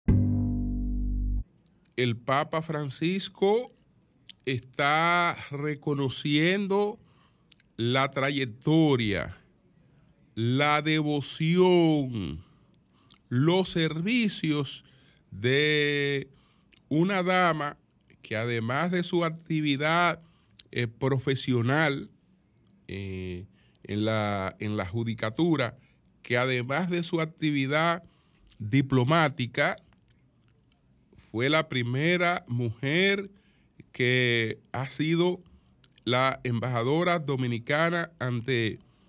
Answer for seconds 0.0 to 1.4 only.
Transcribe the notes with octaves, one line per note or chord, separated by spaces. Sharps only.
G1